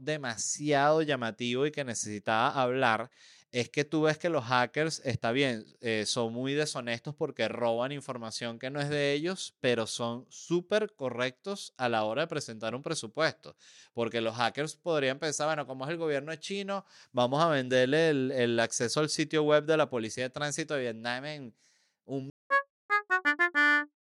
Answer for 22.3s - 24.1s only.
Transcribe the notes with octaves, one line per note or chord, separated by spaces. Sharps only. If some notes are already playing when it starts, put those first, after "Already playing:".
C#5
G#4
F#4
D4
F4
D4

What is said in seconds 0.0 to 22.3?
demasiado llamativo y que necesitaba hablar es que tú ves que los hackers, está bien, eh, son muy deshonestos porque roban información que no es de ellos, pero son súper correctos a la hora de presentar un presupuesto. Porque los hackers podrían pensar, bueno, como es el gobierno chino, vamos a venderle el, el acceso al sitio web de la Policía de Tránsito de Vietnam en un